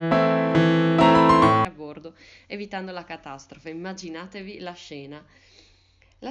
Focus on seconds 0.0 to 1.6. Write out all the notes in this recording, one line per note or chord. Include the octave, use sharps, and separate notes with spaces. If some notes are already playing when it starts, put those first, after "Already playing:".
Already playing: E3
A3 C4 E4
E3
A3 C4 E4 A#5
B5
C6
A2 C#6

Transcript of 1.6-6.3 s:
a bordo, evitando la catastrofe. Immaginatevi la scena. La